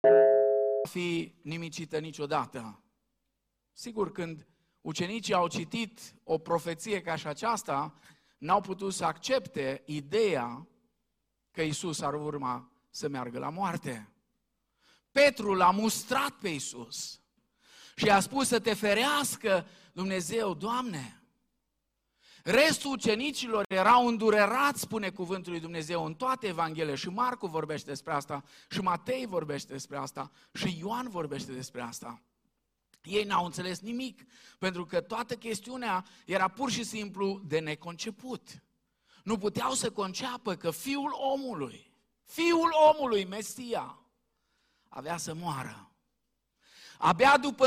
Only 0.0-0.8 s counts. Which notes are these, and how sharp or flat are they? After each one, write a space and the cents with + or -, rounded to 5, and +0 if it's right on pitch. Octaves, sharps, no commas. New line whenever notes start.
G#4 +0 C5 +45 E5 +0